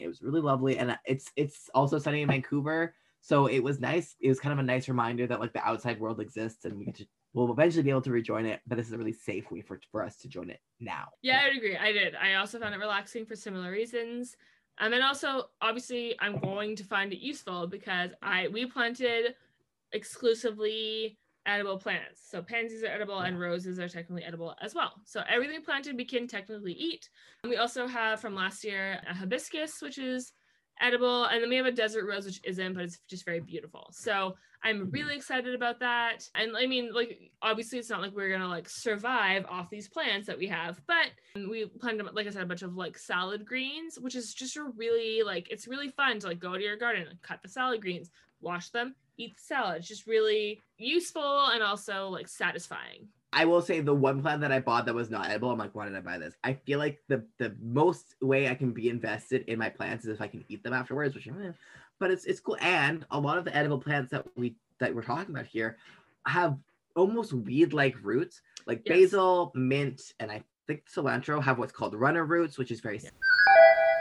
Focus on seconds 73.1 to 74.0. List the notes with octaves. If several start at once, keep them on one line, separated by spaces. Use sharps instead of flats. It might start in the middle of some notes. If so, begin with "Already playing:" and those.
G6
F#6
G#6
G5
E5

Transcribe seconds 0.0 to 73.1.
It was really lovely. And it's it's also sunny in Vancouver. So it was nice. It was kind of a nice reminder that like the outside world exists and we get to we'll eventually be able to rejoin it, but this is a really safe way for, for us to join it now. Yeah, I'd agree. I did. I also found it relaxing for similar reasons. Um, and also obviously I'm going to find it useful because I we planted exclusively edible plants. So pansies are edible yeah. and roses are technically edible as well. So everything planted we can technically eat. And we also have from last year a hibiscus, which is edible. And then we have a desert rose, which isn't, but it's just very beautiful. So I'm mm-hmm. really excited about that. And I mean, like, obviously, it's not like we're gonna like survive off these plants that we have, but we planted, like I said, a bunch of like salad greens, which is just a really like, it's really fun to like go to your garden and cut the salad greens, wash them, eat the salad. It's just really useful and also like satisfying. I will say the one plant that I bought that was not edible, I'm like, why did I buy this? I feel like the the most way I can be invested in my plants is if I can eat them afterwards, which eh, but it's it's cool. And a lot of the edible plants that we that we're talking about here have almost weed-like roots, like yes. basil, mint, and I think cilantro have what's called runner roots, which is very yeah.